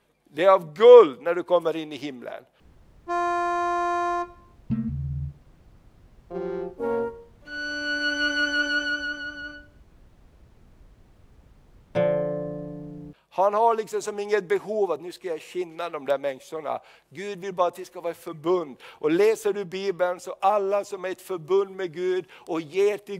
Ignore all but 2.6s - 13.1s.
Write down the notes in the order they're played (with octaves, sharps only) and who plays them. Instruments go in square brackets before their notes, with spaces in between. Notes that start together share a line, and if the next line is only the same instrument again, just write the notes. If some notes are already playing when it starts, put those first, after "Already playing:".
[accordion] F4
[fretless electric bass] C3 A3 A#3
D#2 C#3
[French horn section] F3 F#3 G4
[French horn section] B2 A#3 C#4 [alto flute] A#4
[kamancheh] D4 F#6
[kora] D3 F3